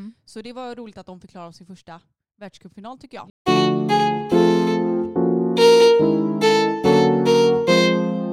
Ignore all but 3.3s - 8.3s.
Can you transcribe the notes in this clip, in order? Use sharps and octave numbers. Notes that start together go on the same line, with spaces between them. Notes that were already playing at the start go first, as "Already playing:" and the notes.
D3 F3 A3 D4 F#4
G#4
F3 A3 C4 F4 G#4 A4
F3 A#3 C#4 F#4 A4
A#4
D#3 G#3 C#4 E4
A4
D3 F#3 A#3 C#4 F#4 A4
A#4
F3 G#3 C4 C5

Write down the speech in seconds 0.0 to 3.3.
Så det var roligt att de fick klara sin första världscupfinal tycker jag.